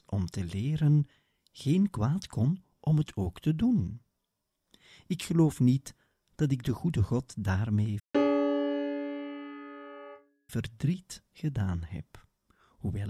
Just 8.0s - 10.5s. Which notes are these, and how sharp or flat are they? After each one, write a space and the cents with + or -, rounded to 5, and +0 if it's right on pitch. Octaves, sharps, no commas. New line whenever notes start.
D4 -40 G#4 +0